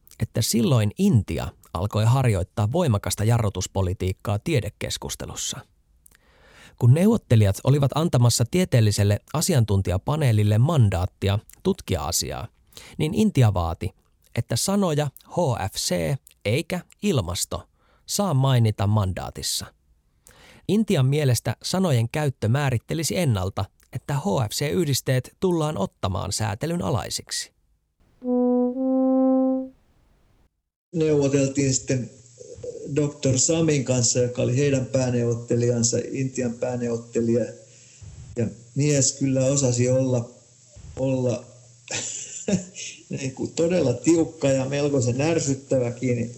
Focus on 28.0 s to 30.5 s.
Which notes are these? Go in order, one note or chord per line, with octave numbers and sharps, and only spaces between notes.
B3
C4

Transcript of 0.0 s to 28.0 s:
että silloin Intia alkoi harjoittaa voimakasta jarrutuspolitiikkaa tiedekeskustelussa. Kun neuvottelijat olivat antamassa tieteelliselle asiantuntijapaneelille mandaattia tutkia asiaa, niin Intia vaati, että sanoja HFC eikä ilmasto saa mainita mandaatissa– Intian mielestä sanojen käyttö määrittelisi ennalta, että HFC-yhdisteet tullaan ottamaan säätelyn alaisiksi.